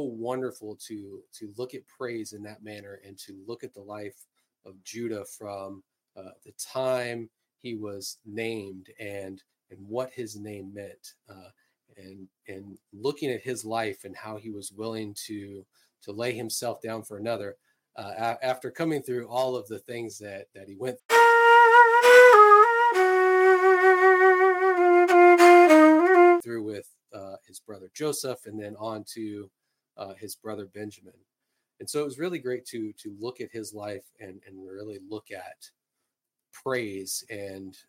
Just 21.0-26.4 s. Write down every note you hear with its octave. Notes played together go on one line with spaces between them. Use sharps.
A#4
B4
G#4
A#4
F#4
F4
F#4
F4
F4
D#4
F4
F#4
F4